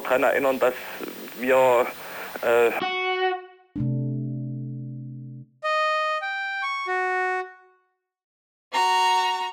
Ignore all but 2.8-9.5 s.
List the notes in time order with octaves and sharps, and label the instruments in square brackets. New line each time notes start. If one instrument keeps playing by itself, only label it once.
[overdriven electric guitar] F#4
[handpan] C3 A3 D4
[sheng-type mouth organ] D#5
G5
C#6
F#4
[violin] F#4 A#5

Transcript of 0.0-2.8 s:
daran erinnern, dass wir äh,